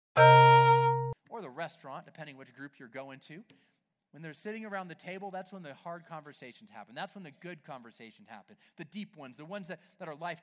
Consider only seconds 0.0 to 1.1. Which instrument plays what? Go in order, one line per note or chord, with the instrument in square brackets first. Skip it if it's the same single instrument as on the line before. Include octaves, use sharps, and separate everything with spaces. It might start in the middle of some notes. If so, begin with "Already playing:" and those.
[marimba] C3 D#5 G6 [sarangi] A#4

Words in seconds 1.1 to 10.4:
or the restaurant, depending which group you're going to, when they're sitting around the table, that's when the hard conversations happen. That's when the good conversations happen, the deep ones, the ones that, that are life